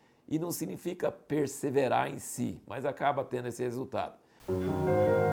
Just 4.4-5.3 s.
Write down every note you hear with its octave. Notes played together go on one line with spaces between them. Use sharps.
F#2
D#3
G#2 C5
D#3 A#4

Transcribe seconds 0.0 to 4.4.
e não significa perseverar em si, mas acaba tendo esse resultado.